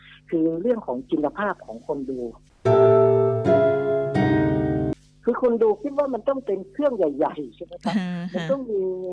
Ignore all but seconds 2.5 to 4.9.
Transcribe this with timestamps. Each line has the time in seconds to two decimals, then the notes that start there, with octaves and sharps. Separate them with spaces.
2.65 A#2 G4 A4 E5
3.45 C#3 F4 G#4 E5
4.14 D2 G2 C3 D#4 F#5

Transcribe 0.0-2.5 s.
คือเรื่องของจินตภาพของคนดู